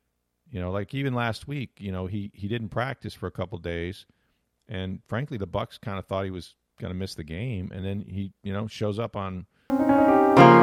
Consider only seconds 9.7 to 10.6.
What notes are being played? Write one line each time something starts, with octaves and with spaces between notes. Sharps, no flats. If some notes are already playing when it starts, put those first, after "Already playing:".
Already playing: C4 C#4
D#4
C#4
D#4
G4
C#3 F3 A#3 C5